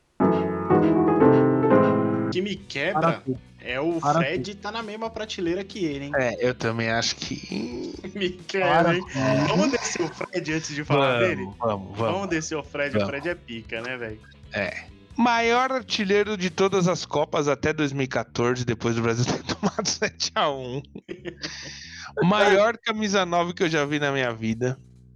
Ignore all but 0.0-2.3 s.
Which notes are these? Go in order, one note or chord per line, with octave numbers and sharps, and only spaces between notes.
F#2 E3 A3 E4
E2 D#3 G#3 F#4
E4
F#4
G#4
C3 D#3 A3 C4 A4
A4
A2 E3 G#3 C4 C5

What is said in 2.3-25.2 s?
que me Para quebra tudo. é o Para Fred tá na mesma prateleira que ele, hein? É, eu também acho que. Me Para quebra, hein? tudo. Vamos descer o Fred antes de falar dele? Vamos, vamos, Vamos vamos. descer o Fred. Vamos. O Fred é pica, né, velho? Maior artilheiro de todas as Copas até 2014, depois do Brasil ter tomado 7x1. Maior camisa 9 que eu já vi na minha vida.